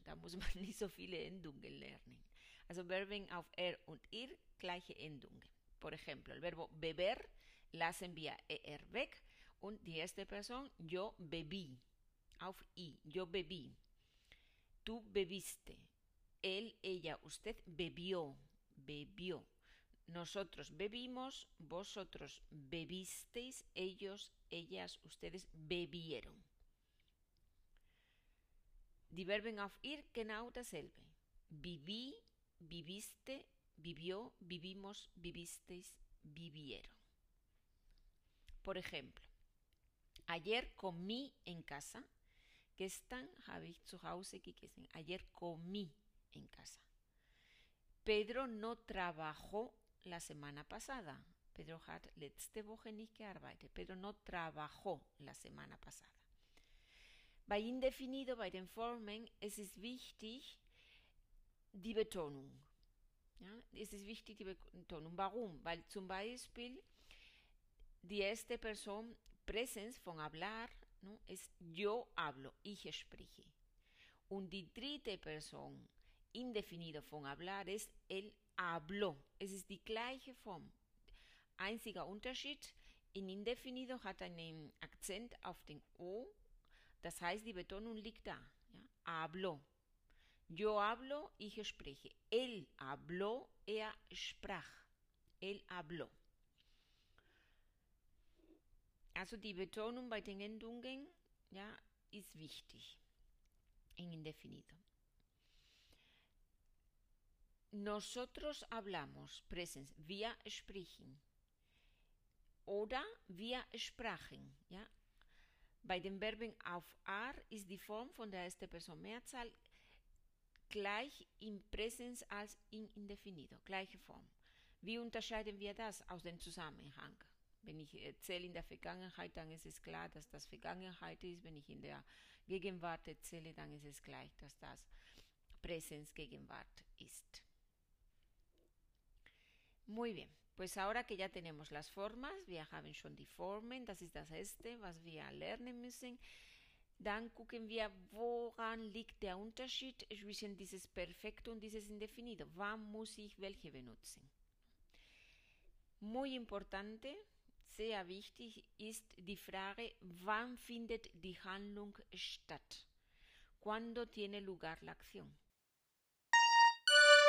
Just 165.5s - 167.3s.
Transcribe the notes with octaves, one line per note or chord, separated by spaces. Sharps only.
A#5
D5 F#6